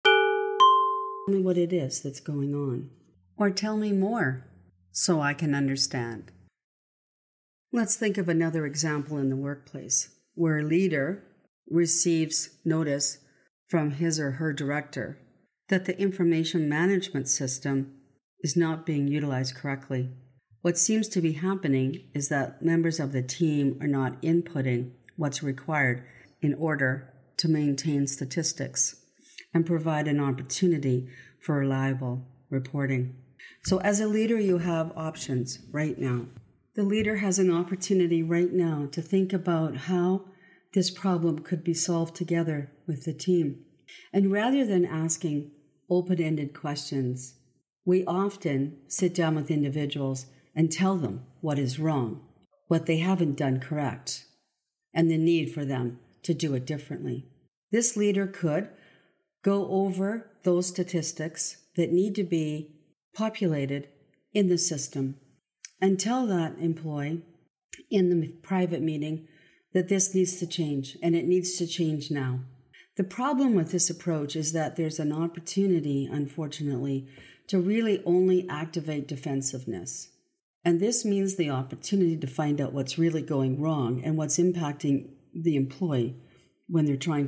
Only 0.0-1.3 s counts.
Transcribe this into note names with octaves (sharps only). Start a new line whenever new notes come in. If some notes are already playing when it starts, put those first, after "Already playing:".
G4 A4 G#5 F#6 D7 G7
C6